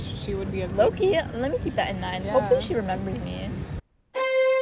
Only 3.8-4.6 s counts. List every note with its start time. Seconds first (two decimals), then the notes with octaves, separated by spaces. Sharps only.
4.15 C5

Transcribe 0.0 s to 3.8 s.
She would be a low key, let me keep that in mind. Yeah. Hopefully she remembers me.